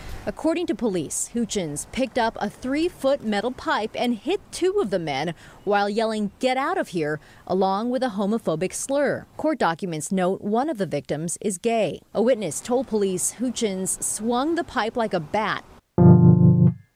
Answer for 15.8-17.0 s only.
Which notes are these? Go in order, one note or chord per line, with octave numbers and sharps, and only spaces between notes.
G2 B2 D3 F3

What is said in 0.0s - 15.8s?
According to police, Hutchins picked up a three foot metal pipe and hit two of the men while yelling, Get out of here, along with a homophobic slur. Court documents note one of the victims is gay. A witness told police Hutchins swung the pipe like a bat,